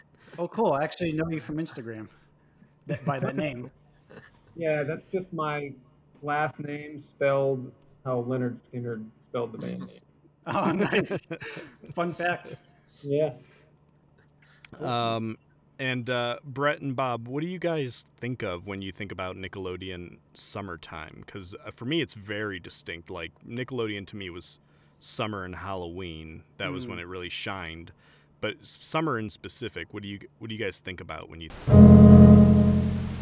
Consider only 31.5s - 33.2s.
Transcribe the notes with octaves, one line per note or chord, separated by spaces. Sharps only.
F1 G#3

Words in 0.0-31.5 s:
Oh, cool. I actually know you from Instagram by that name. Yeah, that's just my last name spelled how Lynyrd Skynyrd spelled the band name. Oh, nice. Fun fact. Yeah. Um, and uh, Brett and Bob, what do you guys think of when you think about Nickelodeon summertime? Because uh, for me, it's very distinct. Like Nickelodeon to me was summer and Halloween. That was when it really shined. But summer in specific, what do you what do you guys think about when you